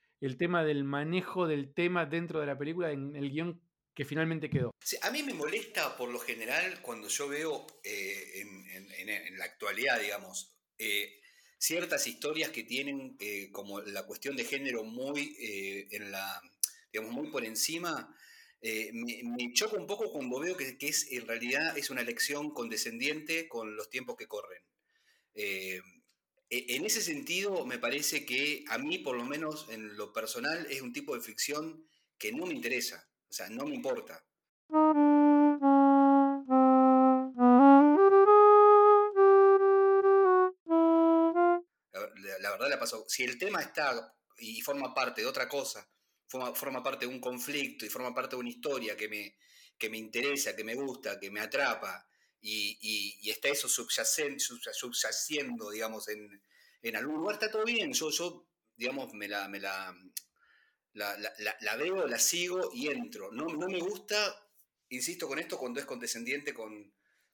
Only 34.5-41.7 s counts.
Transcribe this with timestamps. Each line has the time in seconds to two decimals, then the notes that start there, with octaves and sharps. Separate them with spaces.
34.72 D#4
34.94 D4
35.61 C#4
36.48 C4
37.37 B3
37.59 C#4
37.81 D4
37.97 G4
38.10 G4
38.26 G#4
39.14 G4
39.59 G4
40.03 G4
40.25 F#4
40.69 E4
41.35 F4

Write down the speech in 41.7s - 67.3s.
La, verdad la pasó. Si el tema está y forma parte de otra cosa, forma, parte de un conflicto y forma parte de una historia que me, que me interesa, que me gusta, que me atrapa, y, está eso subyaciendo, digamos, en, en, algún lugar, está todo bien. Yo, yo digamos, me la, me la, la, veo, la sigo y entro. No, no, me gusta, insisto con esto, cuando es condescendiente con,